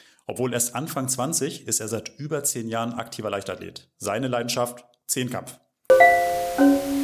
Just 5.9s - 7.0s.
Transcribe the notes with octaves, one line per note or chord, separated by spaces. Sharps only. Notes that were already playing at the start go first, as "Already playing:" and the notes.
Already playing: F4 G#4 C5
F5
C#4 F#4 C#5